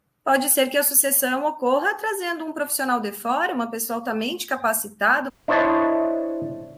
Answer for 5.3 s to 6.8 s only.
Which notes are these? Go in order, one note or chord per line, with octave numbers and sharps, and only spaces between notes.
D4 E4 C5 C#5 D#5 A5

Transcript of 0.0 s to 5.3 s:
Pode ser que a sucessão ocorra trazendo um profissional de fora, uma pessoa altamente capacitada,